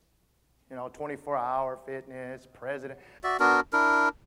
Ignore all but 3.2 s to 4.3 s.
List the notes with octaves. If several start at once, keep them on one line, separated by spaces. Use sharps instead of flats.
F#4 D5 E5
B3 D4 F#4 A#4
D4 E4 A#4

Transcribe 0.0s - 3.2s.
You know, 24 hour fitness, president.